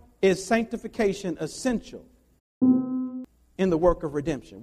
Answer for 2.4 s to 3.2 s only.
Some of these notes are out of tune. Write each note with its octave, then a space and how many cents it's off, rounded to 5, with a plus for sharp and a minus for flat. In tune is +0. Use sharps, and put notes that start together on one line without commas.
C4 -35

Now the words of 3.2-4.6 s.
in the work of redemption?